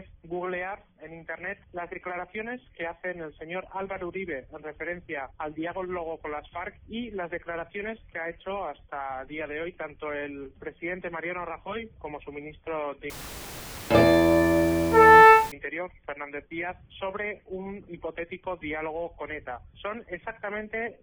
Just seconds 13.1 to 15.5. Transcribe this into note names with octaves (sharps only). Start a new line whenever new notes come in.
E2 D5
A4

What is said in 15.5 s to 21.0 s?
Interior, Fernández Díaz, sobre un hipotético diálogo con ETA. Son exactamente